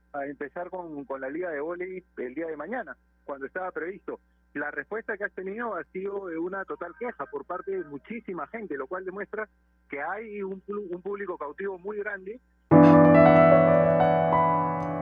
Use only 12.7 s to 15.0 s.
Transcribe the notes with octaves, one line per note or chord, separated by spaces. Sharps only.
G2 E3 B3 D5
D5
D5
E5
F#5
E5
C#5
D5
E5
F#5
B5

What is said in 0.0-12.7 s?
a empezar con, con la liga de volei el día de mañana cuando estaba previsto la respuesta que has tenido ha sido de una total queja por parte de muchísima gente lo cual demuestra que hay un, un público cautivo muy grande